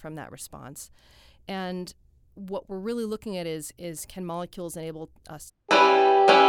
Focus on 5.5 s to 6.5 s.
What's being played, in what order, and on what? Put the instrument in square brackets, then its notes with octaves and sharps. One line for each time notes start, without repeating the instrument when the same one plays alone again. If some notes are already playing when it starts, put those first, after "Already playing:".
[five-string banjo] G3 C#4 E4 B4 [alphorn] G4
[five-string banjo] G3 C#4 E4 B4